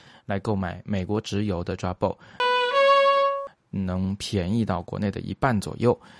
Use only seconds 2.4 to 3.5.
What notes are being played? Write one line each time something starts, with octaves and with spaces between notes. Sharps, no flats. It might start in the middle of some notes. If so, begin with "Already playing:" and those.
Already playing: B4
C#5